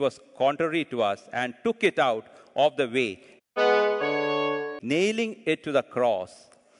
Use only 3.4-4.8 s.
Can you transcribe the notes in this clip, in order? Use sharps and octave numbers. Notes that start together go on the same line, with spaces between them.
G#3 B3
D3 C#5